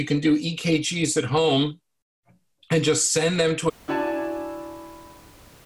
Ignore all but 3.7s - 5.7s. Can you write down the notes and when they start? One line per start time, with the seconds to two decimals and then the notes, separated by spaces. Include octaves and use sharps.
3.88 D4 E4 F#4 D5 G#5 A5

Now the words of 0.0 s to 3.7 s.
can do EKGs at home and just send them to